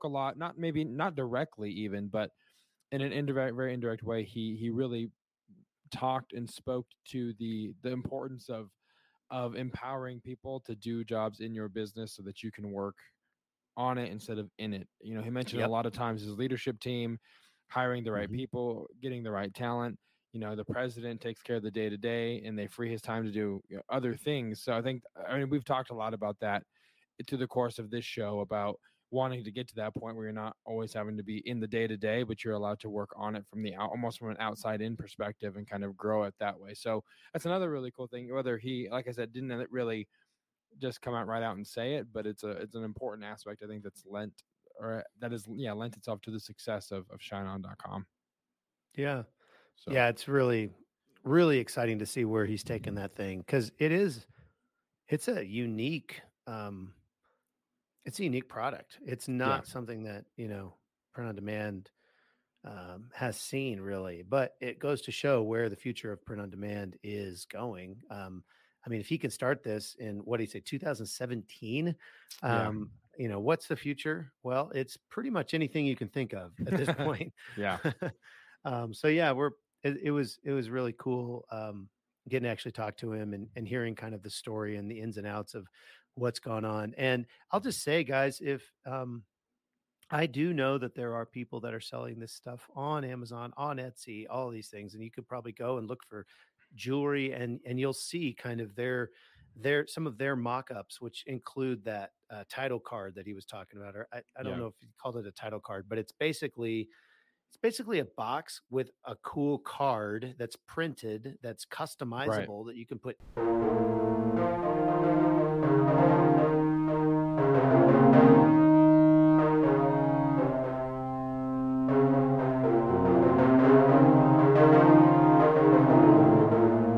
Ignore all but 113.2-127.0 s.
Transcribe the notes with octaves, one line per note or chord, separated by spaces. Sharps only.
A#2
A2
F3
D#3
D#3
F3
F3
D#3
C#3
D#3
F3
D#3
D#3
D#3
C#3
C3
A#2
C#3
D#3
D#3
C#3
C3
C3
C#3
C#3
C3
A#2
F#2
A#2
C3
C3
C3
C#3
D#3
C#3
D#3
F3
D#3
C#3
C3
A#2
A2
A#2
A2
A#2
A2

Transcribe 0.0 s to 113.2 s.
a lot, not maybe not directly even, but in an indirect, very indirect way. He, he really talked and spoke to the, the importance of, of empowering people to do jobs in your business so that you can work on it instead of in it. You know, he mentioned Yep. a lot of times his leadership team, hiring the right Mhm. people, getting the right talent. You know, the president takes care of the day to day and they free his time to do you know, other things. So I think, I mean, we've talked a lot about that through the course of this show about wanting to get to that point where you're not always having to be in the day to day, but you're allowed to work on it from the out, almost from an outside in perspective and kind of grow it that way. So that's another really cool thing. Whether he, like I said, didn't really just come out right out and say it, but it's a it's an important aspect I think that's lent or that is yeah lent itself to the success of of shineon.com. Yeah. So Yeah, it's really, really exciting to see where he's taken that thing because it is, it's a unique, um, it's a unique product. It's not something that you know print on demand um, has seen really, but it goes to show where the future of print on demand is going. Um, I mean, if he can start this in what do you say, 2017? Yeah. Um, you know, what's the future? Well, it's pretty much anything you can think of at this point. yeah, um, so yeah, we're it, it was it was really cool um, getting to actually talk to him and and hearing kind of the story and the ins and outs of what's gone on. And I'll just say, guys, if um, I do know that there are people that are selling this stuff on Amazon, on Etsy, all these things, and you could probably go and look for jewelry and and you'll see kind of their their some of their mock-ups which include that uh, title card that he was talking about or i, I don't Yeah. know if he called it a title card but it's basically it's basically a box with a cool card that's printed that's customizable that you can put